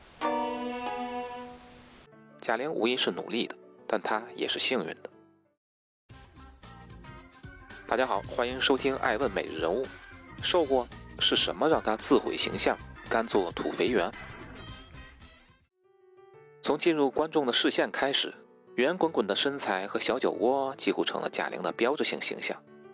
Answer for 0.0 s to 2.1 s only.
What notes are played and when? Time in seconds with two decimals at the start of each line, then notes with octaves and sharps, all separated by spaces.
0.21 D#3 A#3 B3 D5
0.86 G#4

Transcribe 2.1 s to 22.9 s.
贾玲无疑是努力的，但她也是幸运的。大家好，欢迎收听《爱问每日人物》。瘦过是什么让他自毁形象，甘做土肥圆？从进入观众的视线开始，圆滚滚的身材和小酒窝几乎成了贾玲的标志性形象。